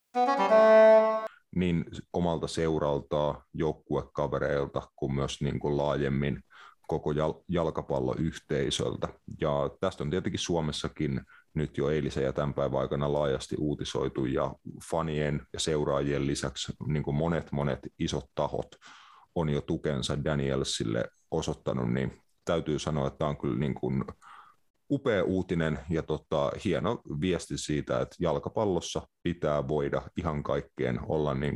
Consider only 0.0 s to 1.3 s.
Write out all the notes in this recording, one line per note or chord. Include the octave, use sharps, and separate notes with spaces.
B3
C#4
G3
A3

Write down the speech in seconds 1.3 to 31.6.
niin omalta seuraltaan, joukkuekavereilta kuin myös niin kuin laajemmin koko jal- jalkapalloyhteisöltä. Ja tästä on tietenkin Suomessakin nyt jo eilisen ja tämän päivän aikana laajasti uutisoitu ja fanien ja seuraajien lisäksi niin kuin monet monet isot tahot on jo tukensa Danielsille osoittanut, niin täytyy sanoa, että tämä on kyllä niin kuin upea uutinen ja tota, hieno viesti siitä, että jalkapallossa pitää voida ihan kaikkeen olla niin